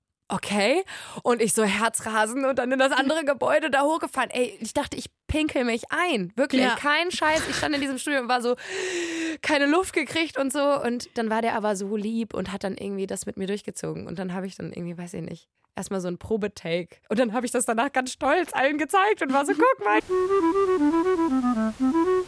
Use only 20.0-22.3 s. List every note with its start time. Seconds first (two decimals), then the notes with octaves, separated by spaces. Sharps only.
20.09 F#4
20.28 G4
20.41 E4
20.53 G4
20.66 F#4
20.78 D4
20.91 E4
21.04 F#4
21.16 E4
21.29 C4
21.42 B3
21.54 A3
21.80 C4
21.93 E4
22.05 F#4